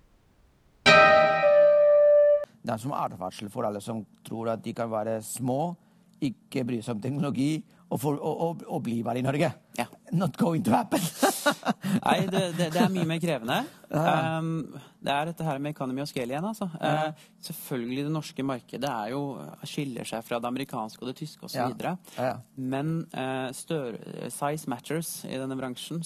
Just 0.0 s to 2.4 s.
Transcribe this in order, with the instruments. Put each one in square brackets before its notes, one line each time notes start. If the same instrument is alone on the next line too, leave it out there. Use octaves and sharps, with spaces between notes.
[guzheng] D#5 E5 G5
[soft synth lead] D5